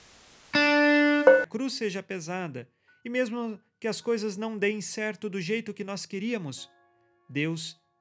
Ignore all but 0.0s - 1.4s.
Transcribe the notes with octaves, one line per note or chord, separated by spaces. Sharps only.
D4
C5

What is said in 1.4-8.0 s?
cruz seja pesada, e mesmo que as coisas não deem certo do jeito que nós queríamos, Deus